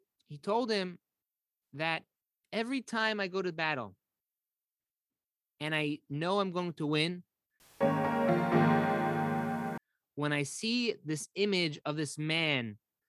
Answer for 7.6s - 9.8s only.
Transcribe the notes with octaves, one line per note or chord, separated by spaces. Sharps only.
G#2 D#3 A#3 C#4 C#5
A#3 A#4
F3 F4
G#2 D#3 F3 A#3 F4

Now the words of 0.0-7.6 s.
He told him that every time I go to battle, and I know I'm going to win